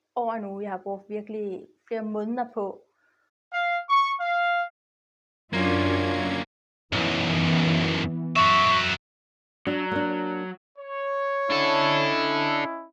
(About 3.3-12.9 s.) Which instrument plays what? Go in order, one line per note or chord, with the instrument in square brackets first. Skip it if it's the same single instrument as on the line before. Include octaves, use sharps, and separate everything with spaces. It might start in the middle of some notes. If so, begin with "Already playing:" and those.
[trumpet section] F5
C#6
F5
[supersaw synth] F#2 G#6 [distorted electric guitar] A#3 C#4 [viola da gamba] D4 F4
[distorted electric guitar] B1 F#2 [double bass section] E3 B3
[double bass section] F#2 [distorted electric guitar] F#4 E5 [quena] C#6
[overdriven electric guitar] F#3 [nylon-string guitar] D4
[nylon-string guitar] A#3 D4
[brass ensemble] C#5
[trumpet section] C#4 E4 D#5 [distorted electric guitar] D4 A4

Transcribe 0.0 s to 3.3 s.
over en uge, jeg har brugt virkelig flere måneder på